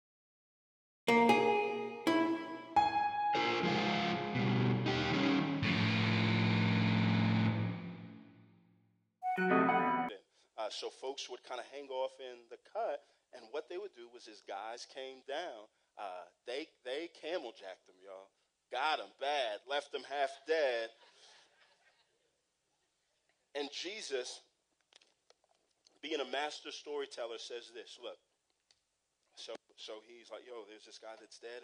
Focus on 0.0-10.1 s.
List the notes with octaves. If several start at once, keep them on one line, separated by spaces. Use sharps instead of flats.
A#3
G#4
E4
G#5
F4 A#4 C5
F3 G#3 F4
B2 G3
D#4 G4
D#3 G3 C#4
A2 F3
F#5
F#3 F#6
D2 C3 A4 D#5
F2 F#5 B5
E2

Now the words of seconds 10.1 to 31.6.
And uh, so folks would kind of hang off in the cut. And what they would do was, as guys came down, uh, they, they camel jacked them, y'all. Got them bad, left them half dead. And Jesus, being a master storyteller, says this look, so, so he's like, yo, there's this guy that's dead.